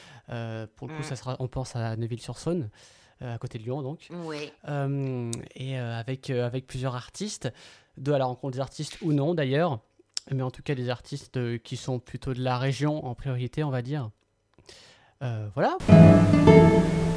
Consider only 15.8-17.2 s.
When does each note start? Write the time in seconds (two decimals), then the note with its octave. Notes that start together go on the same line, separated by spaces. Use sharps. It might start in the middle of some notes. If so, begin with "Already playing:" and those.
15.88 G#2 E3 A3
16.03 D4
16.33 D4
16.47 E3 A4